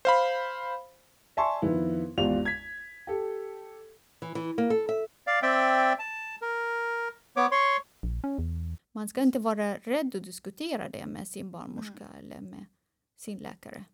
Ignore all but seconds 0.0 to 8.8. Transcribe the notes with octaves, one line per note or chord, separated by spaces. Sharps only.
C5 F5 B5
D5 E5 G#5 A5 C6 C#6
F2 D#3 B3 E4
G#1 E2 F4 G4 D5 F7
G#6 B6
G4 A4
E3
E3
A#3
A4
E5
D5 F5
C4 D5 E5 G5
A5
A#4
B3 C#5 D6
C#5 C6 C#6
A#1
C#4
E2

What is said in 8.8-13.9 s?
man ska inte vara rädd att diskutera det med sin barnmorska Mm. eller med sin läkare.